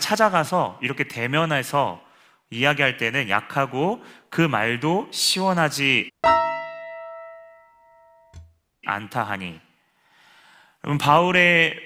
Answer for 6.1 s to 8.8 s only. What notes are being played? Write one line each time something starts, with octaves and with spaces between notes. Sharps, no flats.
E5 A#5 E6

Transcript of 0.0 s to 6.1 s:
찾아가서 이렇게 대면해서 이야기할 때는 약하고 그 말도 시원하지